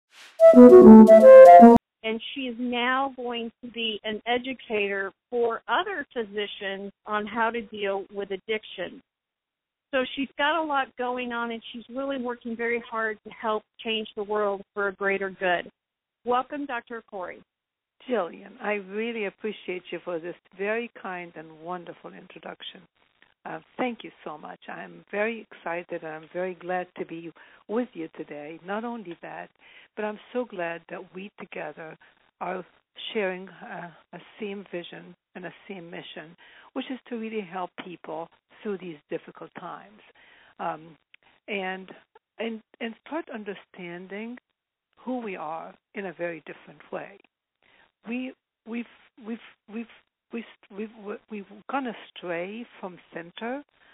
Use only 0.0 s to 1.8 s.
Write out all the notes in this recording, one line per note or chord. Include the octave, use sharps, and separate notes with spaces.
E5
B3
F#4
A3
E5
C5
F5
A#3